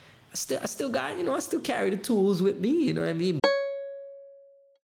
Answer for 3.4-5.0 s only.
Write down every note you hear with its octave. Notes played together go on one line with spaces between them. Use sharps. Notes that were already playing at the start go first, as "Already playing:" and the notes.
C#5